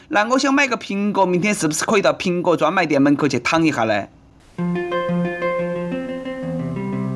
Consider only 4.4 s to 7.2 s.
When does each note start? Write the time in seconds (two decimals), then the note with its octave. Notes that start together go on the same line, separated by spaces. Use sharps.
4.58 F3
4.75 F4
4.92 C5
5.09 F3
5.25 F4
5.42 C5
5.59 F3
5.76 F3
5.92 C4
6.09 C4
6.25 C4
6.43 E2
6.59 C3
6.76 G3
6.93 C3